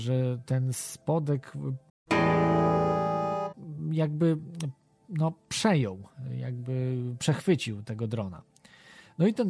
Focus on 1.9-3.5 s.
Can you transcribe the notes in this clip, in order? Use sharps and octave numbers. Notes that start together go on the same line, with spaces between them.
A1 E2 A2 E3 G3 G#3 G#4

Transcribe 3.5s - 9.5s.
jakby no, przejął, jakby przechwycił tego drona. No i ten